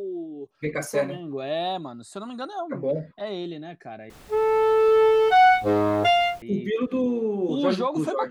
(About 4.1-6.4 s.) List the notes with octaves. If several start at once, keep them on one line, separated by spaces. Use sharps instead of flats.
A4
F#5
G#2
F5